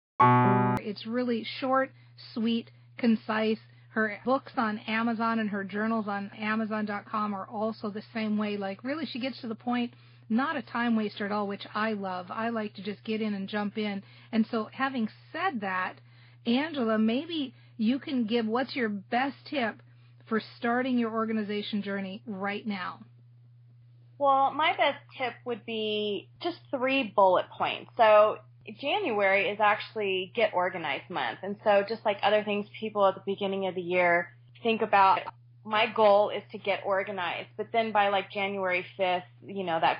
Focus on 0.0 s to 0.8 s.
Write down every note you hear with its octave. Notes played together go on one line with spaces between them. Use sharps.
B2 C#6
G3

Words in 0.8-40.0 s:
It's really short, sweet, concise. Her books on Amazon and her journals on Amazon.com are also the same way. Like, really, she gets to the point not a time waster at all, which I love. I like to just get in and jump in. And so having said that, Angela, maybe you can give what's your best tip for starting your organization journey right now? Well, my best tip would be just three bullet points. So January is actually get organized month. And so just like other things people at the beginning of the year think about my goal is to get organized, but then by like January 5th, you know, that